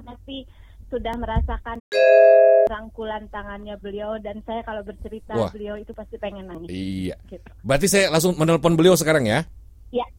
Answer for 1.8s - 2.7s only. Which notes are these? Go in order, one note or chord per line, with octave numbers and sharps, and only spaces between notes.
G#4 C5 D#5 E5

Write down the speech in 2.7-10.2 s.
rangkulan tangannya beliau dan saya kalau bercerita Wah. beliau itu pasti pengen nangis. Iya. Gitu. Berarti saya langsung menelpon beliau sekarang ya? Ya.